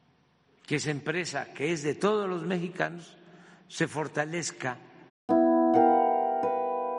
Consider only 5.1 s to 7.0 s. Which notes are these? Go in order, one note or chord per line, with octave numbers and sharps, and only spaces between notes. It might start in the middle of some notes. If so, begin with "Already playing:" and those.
B3 E4
G4 A#4 F5 F#5
B4